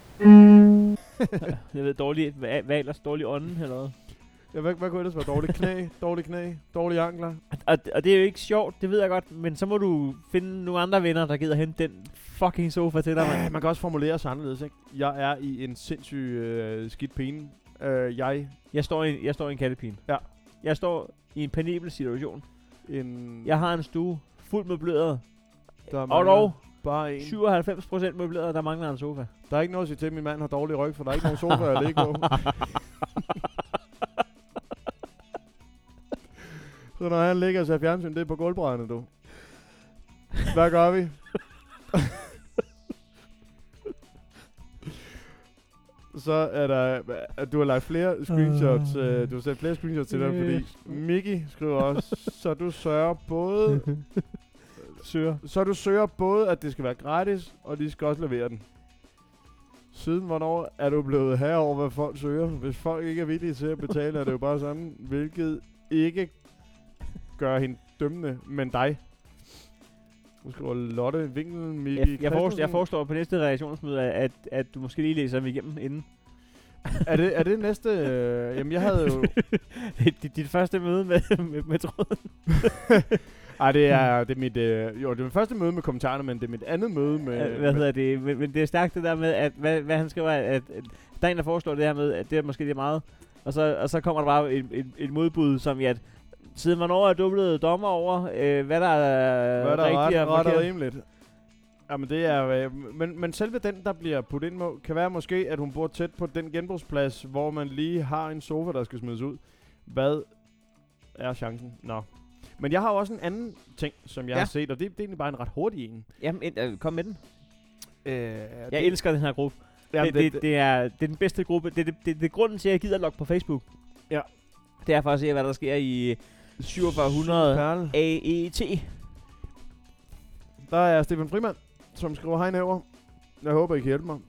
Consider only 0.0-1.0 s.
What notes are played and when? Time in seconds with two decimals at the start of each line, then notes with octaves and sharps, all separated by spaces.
0.20 G#3